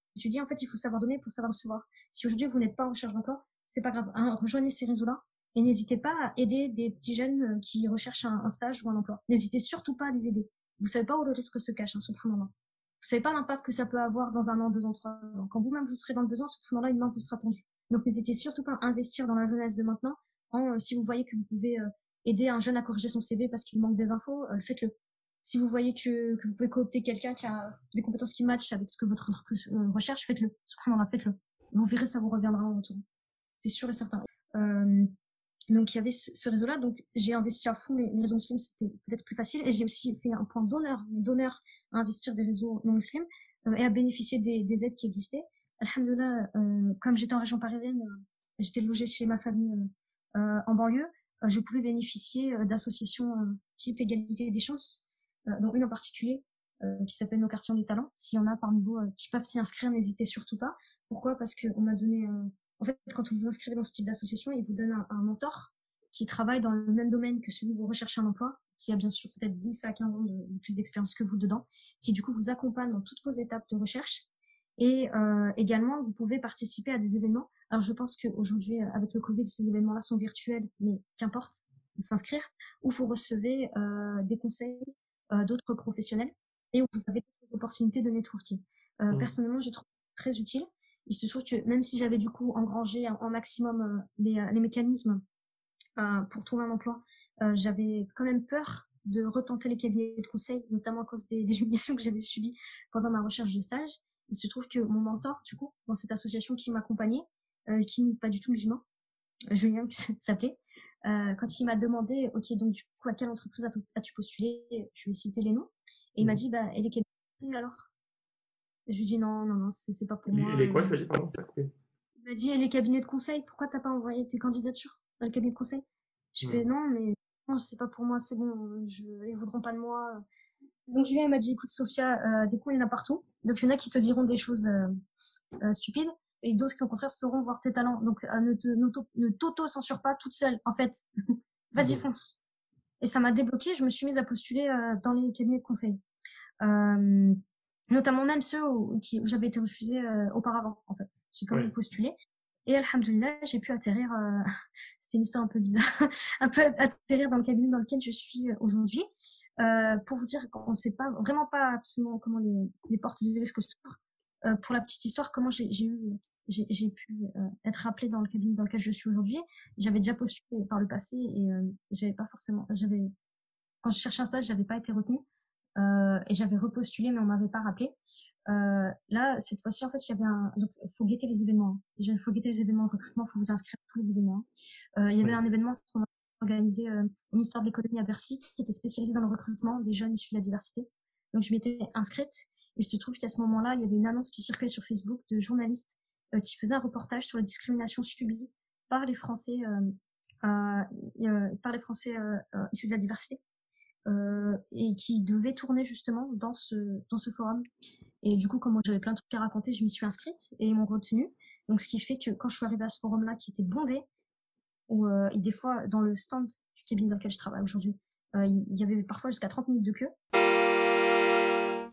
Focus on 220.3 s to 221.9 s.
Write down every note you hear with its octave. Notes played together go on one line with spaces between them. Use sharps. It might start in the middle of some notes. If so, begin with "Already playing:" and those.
G3 A#3 F4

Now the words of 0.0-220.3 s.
tu dis. En fait, il faut savoir donner pour savoir recevoir. Si aujourd'hui vous n'êtes pas en recherche d'emploi, c'est pas grave. Hein, rejoignez ces réseaux-là et n'hésitez pas à aider des petits jeunes euh, qui recherchent un, stage ou un emploi. N'hésitez surtout pas à les aider. Vous savez pas où le risque se cache, hein, subhanallah. Vous savez pas l'impact que ça peut avoir dans un an, deux ans, trois ans. Quand vous-même vous serez dans le besoin, subhanallah, une main vous sera tendue. Donc n'hésitez surtout pas à investir dans la jeunesse de maintenant euh, si vous voyez que vous pouvez euh, aider un jeune à corriger son CV parce qu'il manque des infos, euh, faites-le. Si vous voyez que, vous pouvez coopter quelqu'un qui a des compétences qui matchent avec ce que votre entreprise recherche, faites-le. Subhanallah, faites-le. Vous verrez, ça vous reviendra en retour. C'est sûr et certain. Donc il y avait ce, réseau-là, donc j'ai investi à fond les, réseaux musulmans, c'était peut-être plus facile, et j'ai aussi fait un point d'honneur, d'honneur à investir des réseaux non musulmans et à bénéficier des, des, aides qui existaient. Alhamdulillah, euh, comme j'étais en région parisienne, j'étais logée chez ma famille euh, en banlieue, euh, je pouvais bénéficier euh, d'associations type égalité des chances, dont une en particulier qui s'appelle Nos quartiers des talents. S'il y en a parmi vous qui peuvent s'y inscrire, n'hésitez surtout pas. Pourquoi? Parce qu'on m'a donné... en fait, quand vous vous inscrivez dans ce type d'association, il vous donne un, mentor qui travaille dans le même domaine que celui où vous recherchez un emploi, qui a bien sûr peut-être 10 à 15 ans de, plus d'expérience que vous dedans, qui du coup vous accompagne dans toutes vos étapes de recherche. Et euh, également, vous pouvez participer à des événements alors je pense qu'aujourd'hui, euh, avec le Covid, ces événements-là sont virtuels, mais qu'importe, s'inscrire, où vous recevez euh, des conseils euh, d'autres professionnels et où vous avez des opportunités de networking. Euh, mmh. Personnellement, j'ai trouvé très utile. Il se trouve que même si j'avais du coup engrangé en maximum euh, les, les, mécanismes pour trouver un emploi, j'avais quand même peur de retenter les cabinets de conseil, notamment à cause des, des humiliations que j'avais subies pendant ma recherche de stage. Il se trouve que mon mentor, du coup, dans cette association qui m'accompagnait, euh, qui n'est pas du tout musulman, Julien qui s'appelait, euh, quand il m'a demandé, ok, donc du coup, à quelle entreprise as-tu postulé? Je lui ai cité les noms. Et il m'a mhm. dit, bah, elle est quelle alors Je lui ai dit, non, non, non, c'est pas pour moi. Elle est quoi Je lui ai dit, pardon, ça Il m'a dit, elle est cabinet de conseil. Pourquoi t'as pas envoyé tes candidatures dans le cabinet de conseil? Je fais, non, mais non, c'est pas pour moi, c'est bon, je, ils voudront pas de moi. Donc Julien m'a dit, écoute Sophia, euh, des coups il y en a partout. Donc il y en a qui te diront des choses euh, euh, stupides et d'autres qui au contraire sauront voir tes talents. Donc euh, ne te ne t'auto-censure pas toute seule en fait. Vas-y fonce. Et ça m'a débloqué, je me suis mise à postuler euh, dans les cabinets de conseil. Euh, notamment même ceux où, qui, où j'avais été refusée euh, auparavant en fait. J'ai quand même postulé. Et alhamdoulilah, j'ai pu atterrir, c'était une histoire un peu bizarre, un peu atterrir dans le cabinet dans lequel je suis aujourd'hui. pour vous dire qu'on ne sait pas, vraiment pas absolument comment les, les portes du risque s'ouvrent. Euh, pour la petite histoire, comment j'ai eu, j'ai pu euh, être rappelée dans le cabinet dans lequel je suis aujourd'hui. J'avais déjà postulé par le passé et euh, j'avais pas forcément, j'avais quand je cherchais un stage, j'avais pas été retenue. Euh, et j'avais repostulé mais on m'avait pas rappelé. Euh, là cette fois-ci en fait il y avait un donc faut guetter les événements. Il faut guetter les événements de recrutement, faut vous inscrire à tous les événements. Euh, il y avait un événement organisé au ministère de l'économie à Bercy qui était spécialisé dans le recrutement des jeunes issus de la diversité. Donc je m'étais inscrite il se trouve qu'à ce moment-là, il y avait une annonce qui circulait sur Facebook de journalistes euh, qui faisaient un reportage sur la discrimination subie par les Français, euh, euh, par les Français issus de la diversité. Euh, et qui devait tourner justement dans ce dans ce forum. Et du coup, comme j'avais plein de trucs à raconter, je m'y suis inscrite et ils m'ont retenue. Donc ce qui fait que quand je suis arrivée à ce forum-là, qui était bondé, où euh, et des fois dans le stand du cabinet dans lequel je travaille aujourd'hui, euh, il y avait parfois jusqu'à 30 minutes de queue.